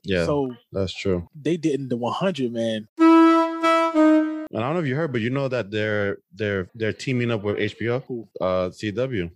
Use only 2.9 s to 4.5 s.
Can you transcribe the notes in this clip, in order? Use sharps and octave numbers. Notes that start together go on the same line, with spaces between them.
E4
E4
D#4